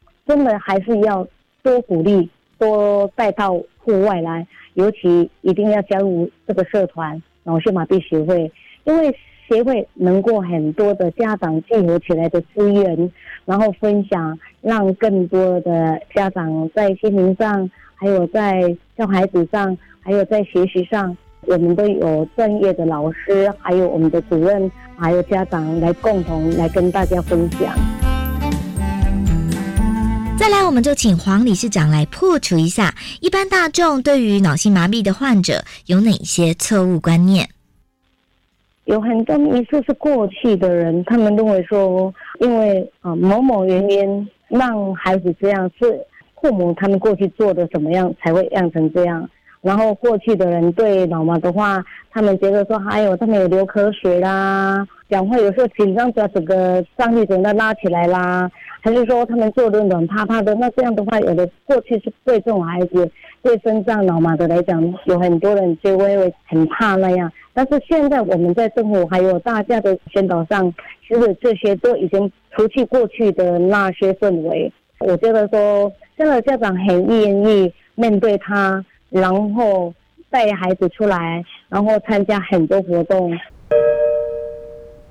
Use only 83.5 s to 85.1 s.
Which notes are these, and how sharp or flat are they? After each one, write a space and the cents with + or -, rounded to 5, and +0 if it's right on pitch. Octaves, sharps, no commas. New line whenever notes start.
A#4 +0 D5 +25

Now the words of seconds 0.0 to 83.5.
真的还是要多鼓励，多带到户外来，尤其一定要加入这个社团脑性麻痹协会。因为协会能够很多的家长聚合起来的资源，然后分享，让更多的家长在心灵上，还有在教孩子上，还有在学习上，我们都有专业的老师，还有我们的主任，还有家长来共同来跟大家分享。再来，我们就请黄理事长来破除一下一般大众对于脑性麻痹的患者有哪些错误观念。有很多迷思是过去的人，他们认为说，因为啊某某原因让孩子这样，是父母他们过去做的怎么样才会养成这样。然后过去的人对老妈的话，他们觉得说，还有他们有流口水啦，讲话有时候紧张，把整个上力整个拉起来啦，还是说他们坐的软趴趴的，那这样的话，有的过去是对这种孩子，对身上老妈的来讲，有很多人就会很怕那样。但是现在我们在政府还有大家的宣导上，其实这些都已经除去过去的那些氛围。我觉得说，现在家长很愿意面对他，然后带孩子出来，然后参加很多活动。